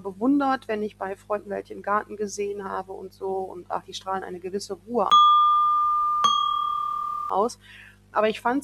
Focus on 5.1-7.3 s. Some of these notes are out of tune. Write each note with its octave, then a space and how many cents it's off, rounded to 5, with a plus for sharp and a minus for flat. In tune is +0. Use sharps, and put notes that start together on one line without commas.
D6 +40
D6 -15